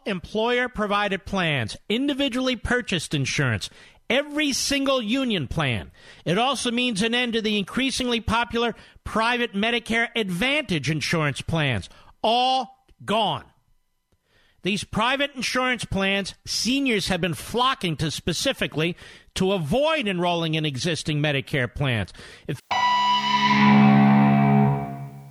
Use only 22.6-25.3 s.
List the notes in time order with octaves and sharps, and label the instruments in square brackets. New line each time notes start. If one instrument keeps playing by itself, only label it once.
[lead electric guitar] C#2 B5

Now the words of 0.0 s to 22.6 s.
employer provided plans, individually purchased insurance, every single union plan. It also means an end to the increasingly popular private Medicare Advantage insurance plans. All gone. These private insurance plans, seniors have been flocking to specifically to avoid enrolling in existing Medicare plans. If